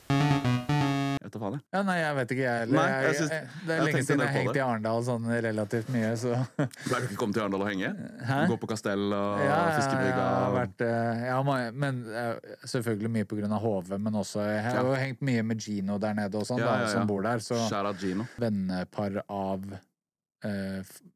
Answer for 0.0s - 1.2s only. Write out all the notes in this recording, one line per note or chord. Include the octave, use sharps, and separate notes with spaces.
C#3
D3
C#3
B2
D3
C#3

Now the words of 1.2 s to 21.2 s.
vet du faen det? Ja, nei, jeg vet ikke, jeg. heller. jeg, jeg jeg, det er lenge siden jeg har hengt i Arendal sånn relativt mye, så Pleier du ikke å komme til Arendal og henge? Hæ? Gå på kastell og Ja, fiskebrygga? og- eh, ja, men eh, selvfølgelig mye av HV, men også Jeg har jo hengt mye med Gino der nede og sånn, Ja, ja, ja. som bor der. Så vennepar av eh,